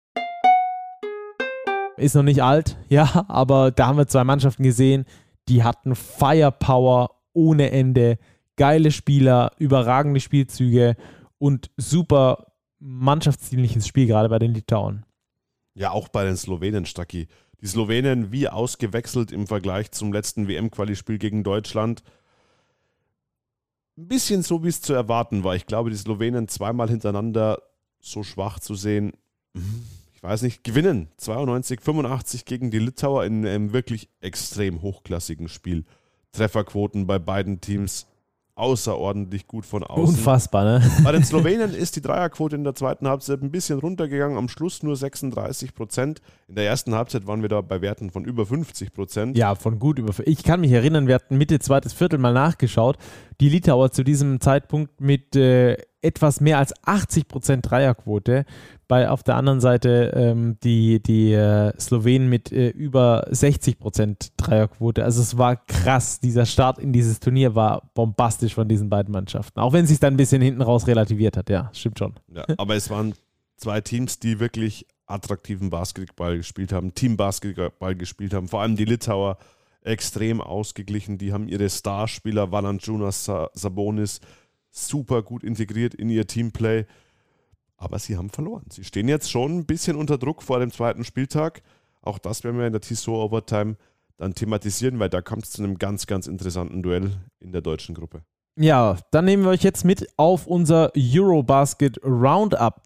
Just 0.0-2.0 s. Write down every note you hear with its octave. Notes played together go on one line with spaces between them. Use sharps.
F5
F#5
G#4
C5
G4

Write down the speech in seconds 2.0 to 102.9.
Ist noch nicht alt, ja, aber da haben wir zwei Mannschaften gesehen, die hatten Firepower ohne Ende, geile Spieler, überragende Spielzüge und super mannschaftsdienliches Spiel, gerade bei den Litauen. Ja, auch bei den Slowenen, Stacki. Die Slowenen wie ausgewechselt im Vergleich zum letzten WM-Quali-Spiel gegen Deutschland. Ein bisschen so, wie es zu erwarten war. Ich glaube, die Slowenen zweimal hintereinander so schwach zu sehen, mhm, ich weiß nicht, gewinnen 92, 85 gegen die Litauer in einem wirklich extrem hochklassigen Spiel. Trefferquoten bei beiden Teams außerordentlich gut von außen. Unfassbar, ne? Bei den Slowenen ist die Dreierquote in der zweiten Halbzeit ein bisschen runtergegangen, am Schluss nur 36 Prozent. In der ersten Halbzeit waren wir da bei Werten von über 50 Prozent. Ja, von gut über. Ich kann mich erinnern, wir hatten Mitte zweites Viertel mal nachgeschaut. Die Litauer zu diesem Zeitpunkt mit äh, etwas mehr als 80 Prozent Dreierquote. Bei auf der anderen Seite ähm, die, die äh, Slowenen mit äh, über 60 Prozent Dreierquote. Also es war krass. Dieser Start in dieses Turnier war bombastisch von diesen beiden Mannschaften. Auch wenn sich dann ein bisschen hinten raus relativiert hat. Ja, stimmt schon. Ja, aber es waren zwei Teams, die wirklich attraktiven Basketball gespielt haben, Team-Basketball gespielt haben. Vor allem die Litauer extrem ausgeglichen. Die haben ihre Starspieler Valanciunas, Sabonis super gut integriert in ihr Teamplay aber sie haben verloren. Sie stehen jetzt schon ein bisschen unter Druck vor dem zweiten Spieltag. Auch das werden wir in der Tissot Overtime dann thematisieren, weil da kommt es zu einem ganz, ganz interessanten Duell in der deutschen Gruppe. Ja, dann nehmen wir euch jetzt mit auf unser Eurobasket Roundup.